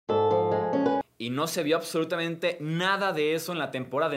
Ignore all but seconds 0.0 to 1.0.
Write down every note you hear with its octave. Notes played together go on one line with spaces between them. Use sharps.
G#2 A4
F3
G#3
C#4
B4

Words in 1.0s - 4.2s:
y no se vio absolutamente nada de eso en la temporada.